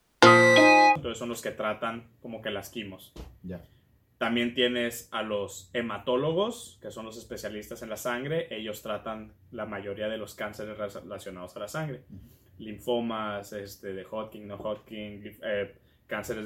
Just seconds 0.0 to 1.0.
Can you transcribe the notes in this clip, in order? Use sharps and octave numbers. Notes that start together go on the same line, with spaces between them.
A#2 F3 C5 D#6 B6
D#4 G#5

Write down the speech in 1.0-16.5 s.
entonces son los que tratan como que las quimos. Ya. También tienes a los hematólogos, que son los especialistas en la sangre. Ellos tratan la mayoría de los cánceres relacionados a la sangre. Linfomas, este, de Hodgkin, no Hodgkin, eh, cánceres